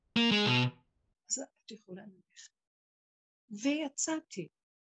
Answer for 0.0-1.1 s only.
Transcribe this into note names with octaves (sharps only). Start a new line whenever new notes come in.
A#3
G#3
B2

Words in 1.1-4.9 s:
אז את יכולה ללכת. ויצאתי,